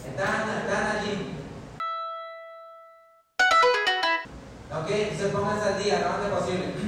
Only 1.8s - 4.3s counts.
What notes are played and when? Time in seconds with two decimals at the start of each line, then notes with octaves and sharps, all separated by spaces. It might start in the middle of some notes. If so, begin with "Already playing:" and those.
Already playing: E5
3.39 F#5
3.51 E5
3.63 B4
3.74 G#4
3.87 F#4
4.03 E4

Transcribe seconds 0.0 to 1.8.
Están, están allí.